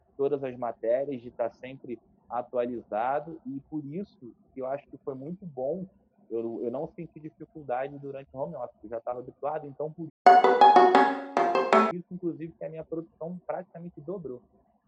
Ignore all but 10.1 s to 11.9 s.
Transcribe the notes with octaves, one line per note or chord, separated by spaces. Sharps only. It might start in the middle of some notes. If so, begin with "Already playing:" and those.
F#5
B4
G#5
F#4
C#4
F3
C5
A3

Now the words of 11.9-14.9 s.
isso, inclusive, que a minha produção praticamente dobrou.